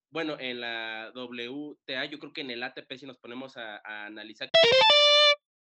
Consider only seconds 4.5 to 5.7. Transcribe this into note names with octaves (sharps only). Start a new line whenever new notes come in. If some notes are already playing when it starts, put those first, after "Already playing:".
E5
A#4
C5
A5
D5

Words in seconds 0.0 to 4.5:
Bueno, en la WTA, yo creo que en el ATP, si nos ponemos a, analizar,